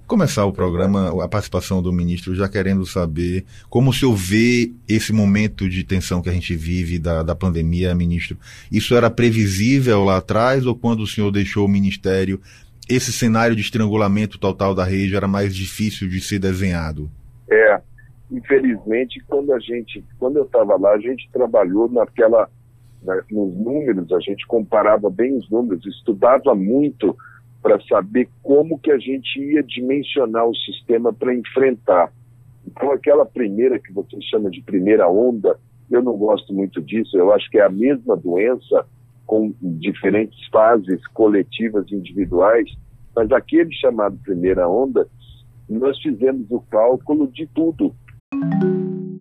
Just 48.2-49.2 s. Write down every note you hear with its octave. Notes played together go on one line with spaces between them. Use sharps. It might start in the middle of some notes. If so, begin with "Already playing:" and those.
C#4
E3
G3
F#4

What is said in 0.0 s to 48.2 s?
Começar o programa, a participação do ministro, já querendo saber como o senhor vê esse momento de tensão que a gente vive da, da pandemia, ministro. Isso era previsível lá atrás ou quando o senhor deixou o ministério, esse cenário de estrangulamento total da rede era mais difícil de ser desenhado? É, infelizmente, quando a gente, quando eu estava lá, a gente trabalhou naquela, na, nos números, a gente comparava bem os números, estudava muito para saber como que a gente ia dimensionar o sistema para enfrentar. Então, aquela primeira que você chama de primeira onda, eu não gosto muito disso, eu acho que é a mesma doença com diferentes fases coletivas individuais, mas aquele chamado primeira onda, nós fizemos o cálculo de tudo,